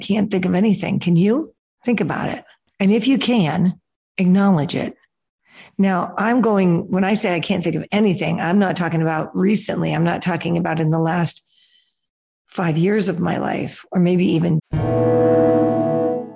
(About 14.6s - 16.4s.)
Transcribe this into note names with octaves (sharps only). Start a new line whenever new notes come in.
A#2 D#3 E3 A3 B3 D#4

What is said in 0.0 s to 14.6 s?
can't think of anything. Can you think about it? And if you can, acknowledge it. Now, I'm going, when I say I can't think of anything, I'm not talking about recently. I'm not talking about in the last five years of my life or maybe even